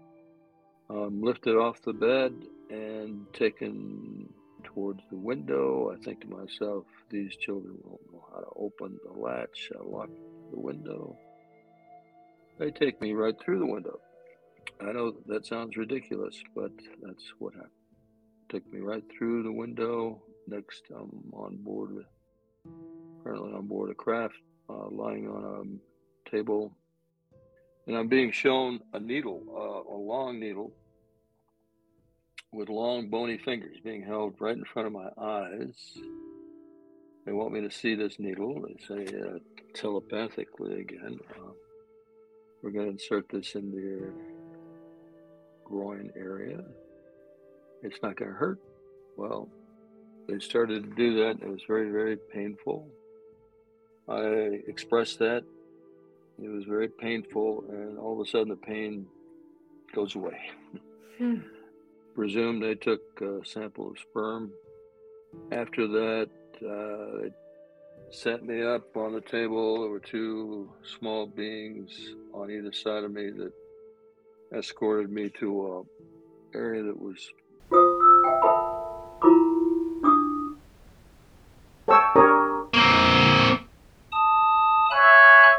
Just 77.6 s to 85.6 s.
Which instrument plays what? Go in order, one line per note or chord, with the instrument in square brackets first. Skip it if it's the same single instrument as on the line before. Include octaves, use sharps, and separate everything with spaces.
[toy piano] F4 C5 D#6
E6
E5 G5
A4 A#4 E5 G5 A5 B5
E4 F4 A#4 A#5 B5 D6
D4 D6 D#6
[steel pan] A4 C#5 G5 A5 C#6 E6
D4 G4 A#4 C#5 A#5 D#6
[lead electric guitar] A#3 C4
[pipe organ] A5 D#6
[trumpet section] C#5 E5 [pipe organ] G#5 B5 F#6